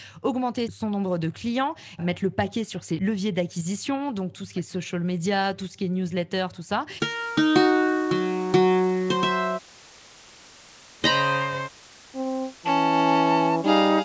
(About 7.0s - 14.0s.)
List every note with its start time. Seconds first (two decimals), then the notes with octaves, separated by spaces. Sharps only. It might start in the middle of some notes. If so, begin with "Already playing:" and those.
7.02 A#4
7.37 D#4
7.56 F#4
8.11 F#3
8.54 F#3
9.10 C5
9.23 E5
11.04 C#3 C5 D#5 A#5 B5
12.15 C4
12.65 E3 C#4 A5
13.64 G3 D#4 G#4 F5